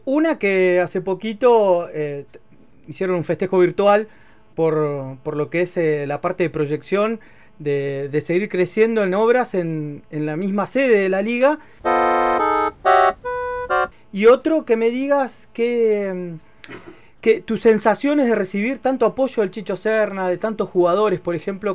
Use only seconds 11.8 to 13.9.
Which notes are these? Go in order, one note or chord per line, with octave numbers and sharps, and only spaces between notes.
B3 F4 A4 C5 D#5
D#4 G#4 A4
F#4 G4 C#5 D#5 E5 F#5
B4
F#4 C5 D5 F6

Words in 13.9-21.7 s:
Y otro que me digas que, que tus sensaciones de recibir tanto apoyo del Chicho Serna, de tantos jugadores, por ejemplo,